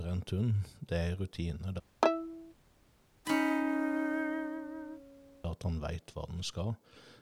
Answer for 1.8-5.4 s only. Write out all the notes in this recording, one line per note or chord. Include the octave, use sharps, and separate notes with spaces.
E4 E5
C#4 D#4 B5